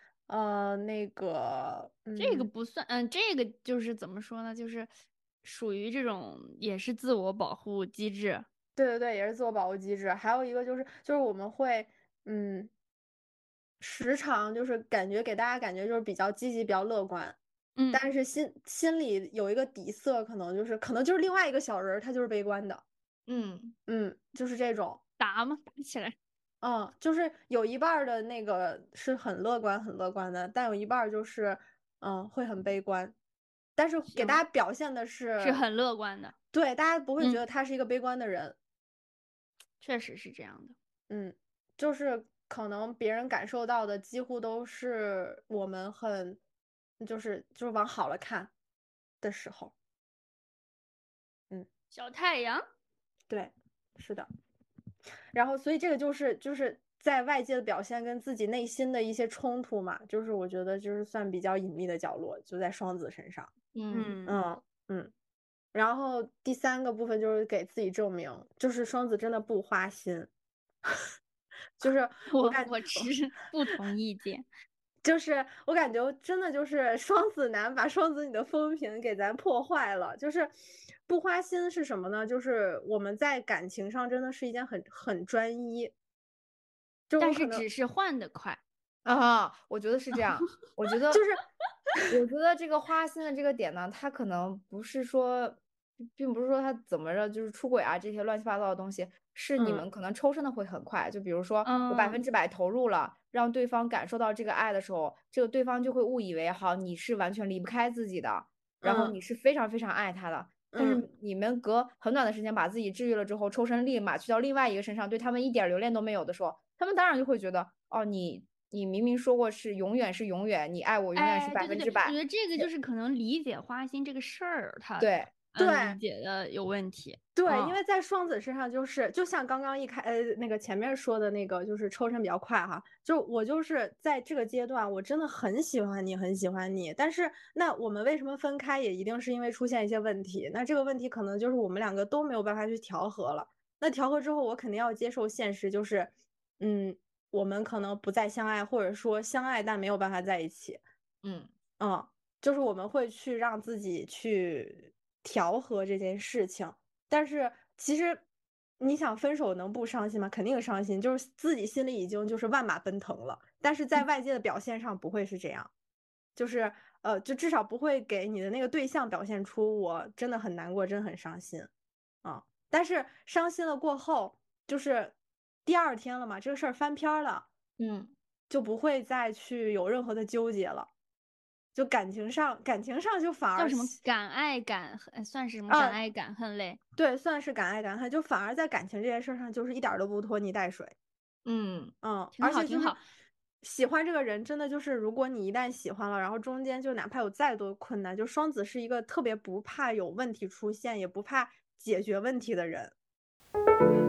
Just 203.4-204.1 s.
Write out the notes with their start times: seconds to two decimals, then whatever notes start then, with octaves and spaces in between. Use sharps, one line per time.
203.54 G#4
203.67 A4
203.80 D3 F3 A3 B4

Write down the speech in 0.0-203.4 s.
呃，那个这个不算，嗯，这个就是怎么说呢？就是属于这种也是自我保护机制。对对对，也是自我保护机制。还有一个就是就是我们会嗯。时常就是感觉给大家感觉就是比较积极、比较乐观，嗯，但是心心里有一个底色，可能就是可能就是另外一个小人儿，他就是悲观的，嗯。嗯，就是这种。打嘛？打起来，嗯，就是有一半的那个是很乐观、很乐观的，但有一半就是嗯会很悲观，但是给大家表现的是是很乐观的，对，大家不。会觉得他是一个悲观的人，确实是这样的，嗯，就是。可能别人感受到的几乎都是我们很，就是就是往好了看的时候，嗯，小太阳，对，是的，然后所以这个就是就是在外界的表现跟自己内心的一些冲突嘛，就是我觉得就是算比较隐秘的角落，就在双子身上，嗯。嗯嗯，然后第三个部分就是给自己证明，就是双子真的不花心。就是 我感我持不同意见，就是我感觉真的就是双子男把双子女的风评给咱破坏了。就是不花心是什么呢？就是我们在感情上真的是一件很很专一，但是只是换的快啊。我觉得是这样，我觉得就是我觉得这个花心的这个点呢，他可能不是说。并不是说他怎么着就是出轨啊，这些乱七八糟的东西，是你们可能抽身的会很快。就比如说我百分之百投入了，让对方感受到这个爱的时候，这个对方就会误以为好你是完全离不开自己的，然后你是非常非常爱他的。但是你们隔很短的时间把自己治愈了之后，抽身立马去到另外一个身上，对他们一点留恋都没有的时候，他们当然就会觉得哦，你你明明说过是永远是永远，你爱我永远是百分之百。我觉得这个就是可能理解花心这个事儿，他对。对，理解的有问题。对，因为在双子身上，就是就像刚刚一开呃那个前面说的那个，就是抽身比较快哈。就我就是在这个阶段，我真的很喜欢你，很喜欢你。但是那我们为什么分开，也一定是因为出现一些问题。那这个问题可能就是我们两个都没有办法去调和了。那调和之后，我肯定要接受现实，就是嗯，我们可能不再相爱，或者说相爱但没有办法在一起。嗯嗯，就是我们会去让自己去。调和这件事情，但是其实你想分手能不伤心吗？肯定伤心，就是自己心里已经就是万马奔腾了，但是在外界的表现上不会是这样，就是呃，就至少不会给你的那个对象表现出我真的很难过，真的很伤心啊。但是伤心了过后，就是第二天了嘛，这个事儿翻篇了，嗯，就不会再去有任何的纠结了。就感情上，感情上就反而叫什么敢爱敢恨，算是什么敢爱敢恨类？对，算是敢爱敢恨，就反而在感情这件事上，就是一点都不拖泥带水。嗯嗯，挺好挺好。喜欢这个人，真的就是，如果你一旦喜欢了，然后中间就哪怕有再多困难，就双子是一个特别不怕有问题出现，也不怕解决问题的人。